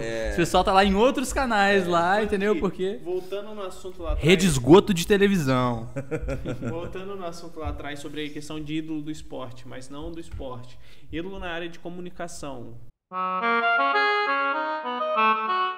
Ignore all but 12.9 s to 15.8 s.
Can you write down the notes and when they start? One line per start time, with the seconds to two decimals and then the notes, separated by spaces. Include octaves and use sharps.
13.13 F#3
13.41 A#3
13.62 F5
13.78 C#4
13.94 G#4
14.27 C#4
14.54 D#4
14.85 B3
15.00 D#5
15.16 A3
15.34 A3
15.48 F#4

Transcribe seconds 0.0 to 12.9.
Esse pessoal tá lá em outros canais lá, entendeu? Porque. Voltando no assunto lá atrás. Rede esgoto de televisão. Voltando no assunto lá atrás sobre a questão de ídolo do esporte, mas não do esporte. Ídolo na área de comunicação.